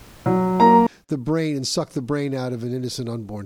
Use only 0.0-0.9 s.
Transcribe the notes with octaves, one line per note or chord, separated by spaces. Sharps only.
F#3
A#3 A#5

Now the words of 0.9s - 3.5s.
the brain and suck the brain out of an innocent unborn